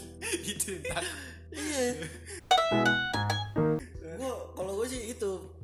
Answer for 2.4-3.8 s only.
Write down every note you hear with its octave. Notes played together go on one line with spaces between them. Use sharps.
F#5
E5
B2 G#3 B3 E4
F#5
G#2 G#5
G#5
D#3 A#3 D#4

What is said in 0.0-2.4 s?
Gitu tak iya.